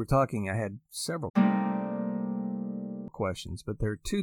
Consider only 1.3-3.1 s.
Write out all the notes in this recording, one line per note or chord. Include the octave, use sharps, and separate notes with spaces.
C3 G3 A3 A#3 D#4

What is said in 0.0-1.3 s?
were talking, I had several